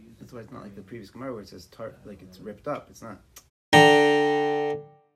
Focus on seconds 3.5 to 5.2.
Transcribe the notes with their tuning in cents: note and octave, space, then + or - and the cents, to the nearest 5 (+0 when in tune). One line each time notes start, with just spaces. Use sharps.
D3 +0 G5 +0 A#5 +0